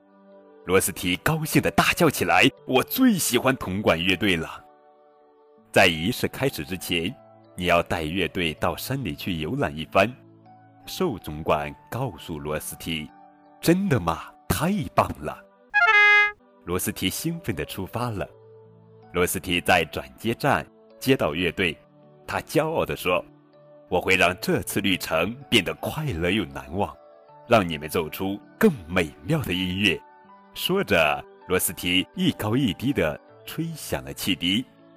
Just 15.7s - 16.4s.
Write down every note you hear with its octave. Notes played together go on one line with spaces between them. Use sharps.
G#5
F5
A4
G#4